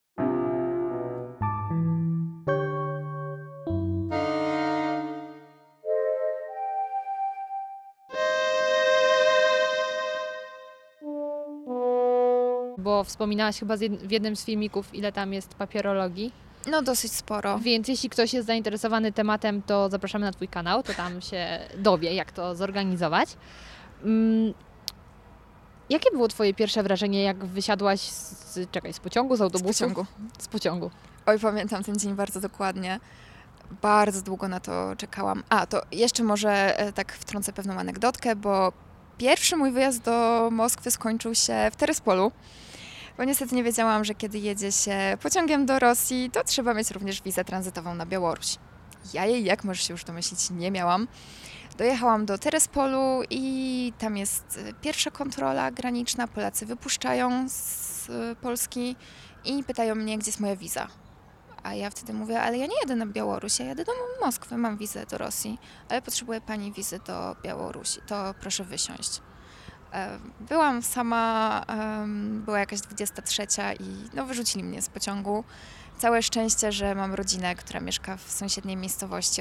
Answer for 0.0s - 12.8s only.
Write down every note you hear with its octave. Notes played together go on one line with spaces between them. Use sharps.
A#1 C3 F4
B2
G#2 A5 D6
E3
D3 G4 C#5 C#6 G6
F#2 E4
D3 D#4 F5
A4 C5 D#5
G5
C5 D#5
D4
B3